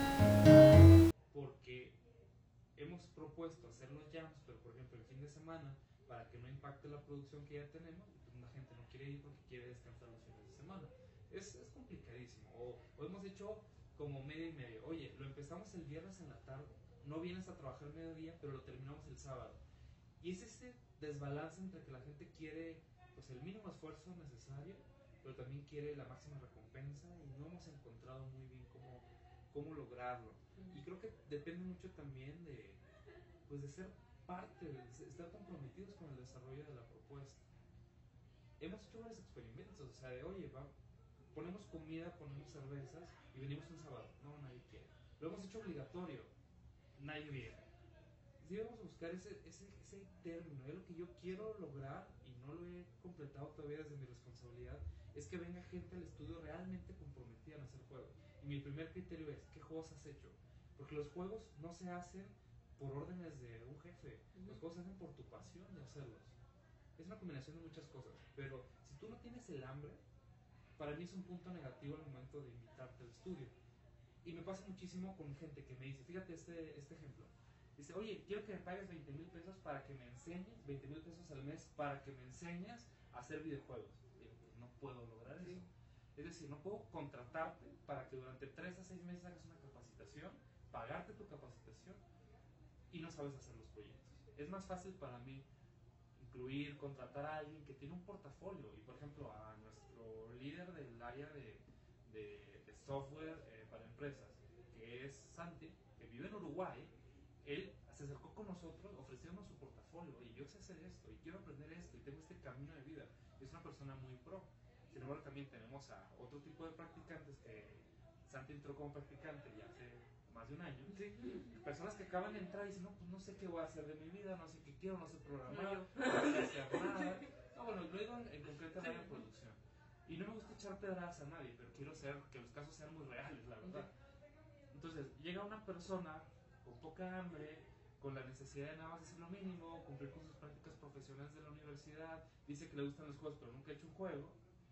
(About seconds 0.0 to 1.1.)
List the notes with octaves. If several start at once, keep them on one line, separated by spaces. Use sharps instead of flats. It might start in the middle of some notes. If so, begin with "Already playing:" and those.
Already playing: C#4
G#2
C#3 D#4
F#2 E4